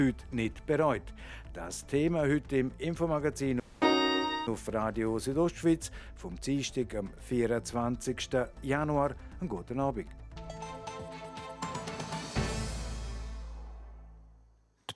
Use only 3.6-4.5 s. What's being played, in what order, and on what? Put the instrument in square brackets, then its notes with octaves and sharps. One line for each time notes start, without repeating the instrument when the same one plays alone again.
[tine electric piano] C#4 F#4 A#4 [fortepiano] D#4 [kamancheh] A#5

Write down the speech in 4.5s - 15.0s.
auf Radio Südostschweiz vom Dienstag am 24. Januar. Einen guten Abend. Die